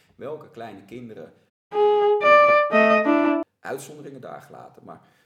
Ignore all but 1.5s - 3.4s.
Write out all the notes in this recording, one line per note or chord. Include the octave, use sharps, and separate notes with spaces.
G#4
D5
A3 D#5
D4 E4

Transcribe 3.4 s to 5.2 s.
uitzonderingen daar gelaten, maar